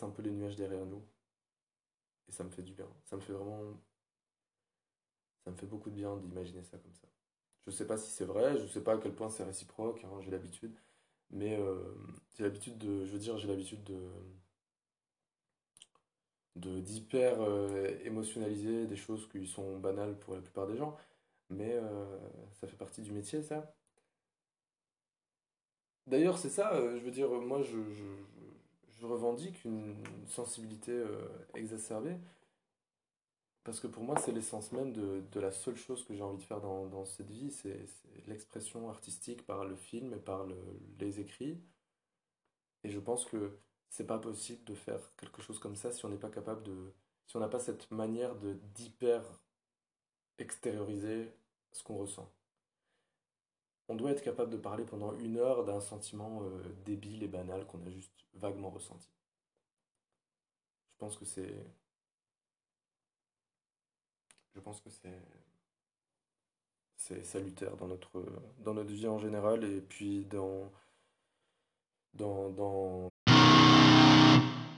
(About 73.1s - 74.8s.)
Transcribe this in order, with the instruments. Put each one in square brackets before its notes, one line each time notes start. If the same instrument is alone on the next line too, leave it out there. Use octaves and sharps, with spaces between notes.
[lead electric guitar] B2 D#3